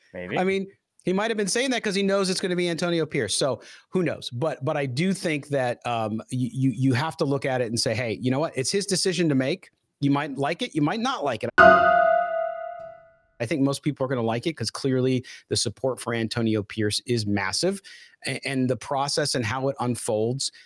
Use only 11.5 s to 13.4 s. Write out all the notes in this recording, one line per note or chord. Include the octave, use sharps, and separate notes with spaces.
E5 F5 D#6 F6 F#6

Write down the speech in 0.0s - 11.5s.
Maybe. I mean, he might have been saying that because he knows it's going to be Antonio Pierce. So who knows? But but I do think that um, you you have to look at it and say, hey, you know what? It's his decision to make. You might like it, you might not like it.